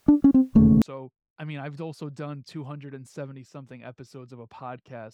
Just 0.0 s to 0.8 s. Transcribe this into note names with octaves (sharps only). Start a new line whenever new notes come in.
D4
C#4
C4
E1 D#2 C#3 A3